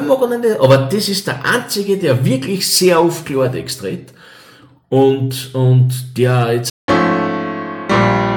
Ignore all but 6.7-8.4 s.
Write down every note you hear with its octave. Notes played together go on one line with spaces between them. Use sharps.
G#2 F3 A3 C#4
A#1 A#2 G3